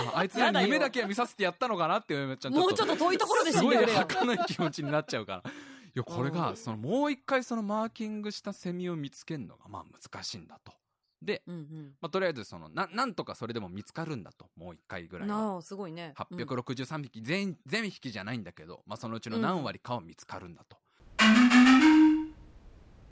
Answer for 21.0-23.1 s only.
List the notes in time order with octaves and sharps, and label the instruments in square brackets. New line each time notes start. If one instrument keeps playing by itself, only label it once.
[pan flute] A3
B3
B3
C4
D#4